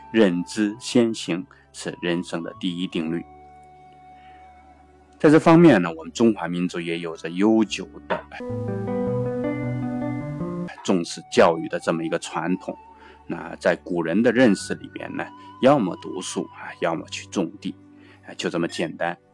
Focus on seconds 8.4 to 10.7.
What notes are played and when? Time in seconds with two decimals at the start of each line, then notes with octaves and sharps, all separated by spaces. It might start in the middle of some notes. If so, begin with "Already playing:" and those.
Already playing: B3
8.50 A2
8.68 G3
8.88 B3
9.07 B2
9.26 B3
9.44 D4
9.63 B2
9.82 B3
10.02 D4
10.21 D3
10.40 F3